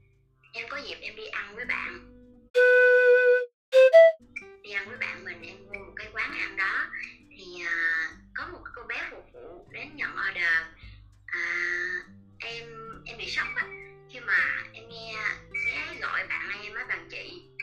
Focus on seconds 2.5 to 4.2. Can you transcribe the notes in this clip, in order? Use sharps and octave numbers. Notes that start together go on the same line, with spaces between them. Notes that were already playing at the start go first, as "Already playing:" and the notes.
B4
C5
E5